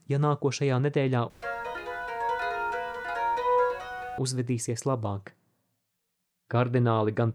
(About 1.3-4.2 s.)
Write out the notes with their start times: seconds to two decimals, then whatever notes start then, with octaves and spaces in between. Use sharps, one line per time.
1.42 A#3 C#5 F5
1.65 B4 D#5
1.75 F4 G#4
1.86 B4
2.08 A#3 A#4
2.20 C#5
2.29 B4
2.39 F4 G#4
2.51 A#4
2.72 A#3 B4
2.94 B4
3.04 F4 G#4
3.15 A#4 C#5
3.37 B3 B4 D#5
3.58 C#5 F5
3.70 F#4
3.80 D#5 F#5
4.02 B3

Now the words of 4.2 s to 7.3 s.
uzvedīsies labāk. Kardināli gan